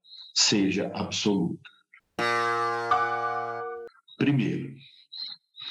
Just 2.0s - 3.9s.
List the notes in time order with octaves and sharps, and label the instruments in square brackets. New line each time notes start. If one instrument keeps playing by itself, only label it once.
[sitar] A#2
[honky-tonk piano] F#5 D6 F#6